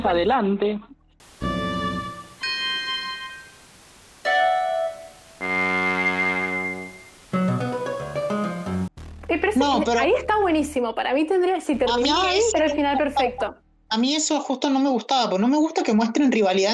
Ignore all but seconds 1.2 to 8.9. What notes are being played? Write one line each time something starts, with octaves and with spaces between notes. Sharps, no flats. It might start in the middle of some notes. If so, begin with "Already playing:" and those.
B1 F2 A2 D5
C6 G6 A#6 D#7
D5 E5 F#5
F#2 C7
F#3
B2
B3
B4
C#5
D2
D5
G#3
F3
F#2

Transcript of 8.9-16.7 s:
Eh, pero eso- No, pero- ahí está buenísimo. Para mí tendría, si termina ahí, era el final perfecto. A mí eso justo no me gustaba, porque no me gusta que muestren rivalidad